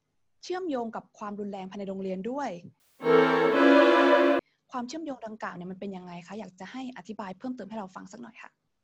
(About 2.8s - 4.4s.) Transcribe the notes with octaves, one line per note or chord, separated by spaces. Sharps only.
E3 C4 A4 A#4 C#5
C#4 E4 F4 B4 C5 D5